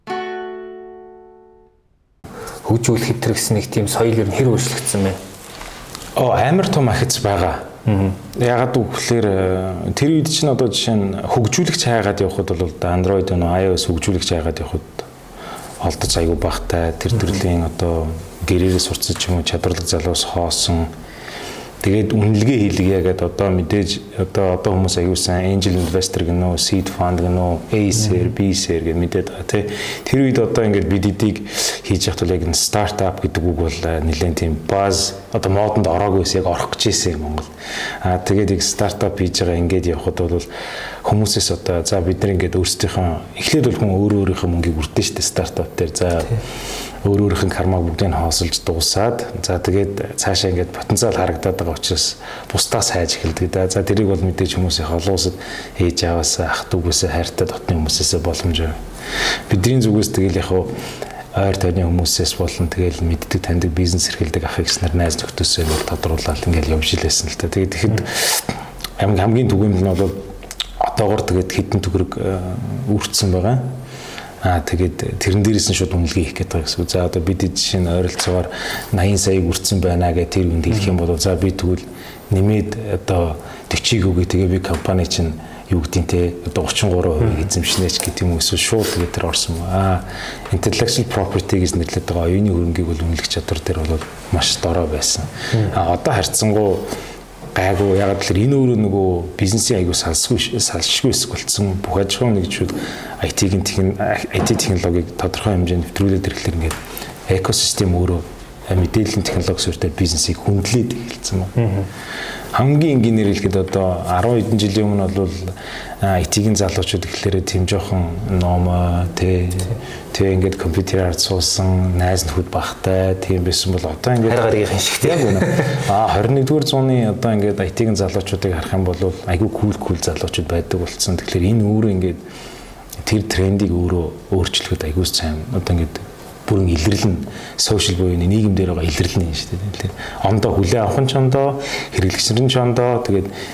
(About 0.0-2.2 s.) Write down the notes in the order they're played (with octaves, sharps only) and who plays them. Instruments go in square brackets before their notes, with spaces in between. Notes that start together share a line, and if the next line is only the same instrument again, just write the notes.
[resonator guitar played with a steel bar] A3 F#4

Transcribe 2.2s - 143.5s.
хөгжүүлэх хэтэр гэсэн нэг тийм соёл ер нь хэр өөрчлөгдсөн бэ? Оо амар том ахиц байгаа. Ягаад гэвэл тэр үед чинь одоо жишээ нь хөгжүүлэгч хайгаад явхад бол Android нөө iOS хөгжүүлэгч хайгаад явхад олдож аягүй багтай. Тэр төрлийн одоо гэрээрээ сурцсан ч юм уу чадварлаг залуус хоосон Тэгээд үнэлгээ хийлгээ гэдэг одоо мэдээж одоо одоо хүмүүс аюулсан angel investor гэнэ үү, seed fund гэнэ үү, A-сэр, B-сэр гэж мэдээд байгаа тий. Тэр үед одоо ингээд бид эдийг хийж явах тул яг энэ стартап гэдэг үг бол нэлээд тийм баз одоо модонд ороогүй ус яг орох гэж ирсэн Монгол. Аа тэгээд яг стартап хийж байгаа ингээд явхад бол хүмүүсээс одоо за бид нар ингээд өөрсдийнхөө эхлээд бол хүн өөрөө өөрийнхөө мөнгийг үрдэн штэ стартап дээр за өөр өөрийнх нь кармаг бүгдийг хаосолж дуусаад за тэгээд цаашаа ингээд потенциал харагдаад байгаа учраас бусдаас хайж эхэлдэг да. За тэрийг бол мэдээж хүмүүсийн холуусад ээж аваас ах дүүгээс хайртай дотны хүмүүсээс боломж байна. Бидний зүгээс тэгэл яг ойр тойрны хүмүүсээс болон тэгэл мэддэг таньдаг бизнес эрхэлдэг ах ихснэр найз нөхдөсөө бол тодруулаад ингээл явж илээсэн л та. Тэгээд тэгэхэд хамгийн түгээмэл нь бол одоогор тэгээд хідэн төгрөг үрдсэн байгаа Аа тэгээд тэрэн дээрээс нь шууд үнэлгээ хийх гэдэг гэсэн. За одоо бид жишээ нь ойролцоогоор 80 саяг үрцэн байна гэж тэр үнд хэлэх юм бол за би тэгвэл нэмээд одоо 40-ийг өгье тэгээ би компани чинь юу гэдгийг те одоо 33% эзэмшнэч гэдэг юм эсвэл шууд тэгээд тэр орсон. Аа intellectual property гэж нэрлэдэг оюуны хөрөнгийг бол үнэлэх чадвар дээр бол маш дорой байсан. Аа одоо харьцангуй гайгүй. Ягаад гэвэл энэ өөрөө нөгөө бизнесийн аягүй салсгүй салшгүй хэсэг болцсон. Бүх аж ахуйн нэгжүүд IT-ийн IT технологиг тодорхой хэмжээнд нэвтрүүлээд ирэхлээр ингээд экосистем өөрөө мэдээллийн технологи суурьтай бизнесийг хүндлээд эхэлсэн байна. Хамгийн энгийнээр хэлэхэд одоо 10 хэдэн жилийн өмнө бол IT-ийн залуучууд ихлээрээ тийм жоохон ном тэ тэг ингээд компьютераар суусан найз нөхөд багтай тийм байсан бол одоо ингээд хайр гаргийн шиг тийм аа 21-р зууны одоо ингээд IT-ийн залуучуудыг харах юм бол айгүй кул кул залуучууд байдаг болсон. Тэгэхээр энэ өөрөө ингээд тэр трендийг өөрөө өөрчлөхөд айгүй сайн одоо ингээд бүрэн илэрлэн сошиал буюу нийгэм дээр байгаа илэрлэн юм шүү дээ. Тэгэхээр ондоо хүлээ авах нь ч ондоо, хэрэглэгчнэр нь ч ондоо, тэгээд